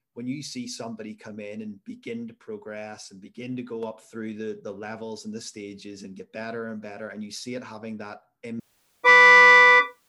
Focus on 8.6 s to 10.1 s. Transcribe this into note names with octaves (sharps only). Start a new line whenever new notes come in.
B4 D6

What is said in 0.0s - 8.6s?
when you see somebody come in and begin to progress and begin to go up through the, the levels and the stages and get better and better, and you see it having that mm-hmm.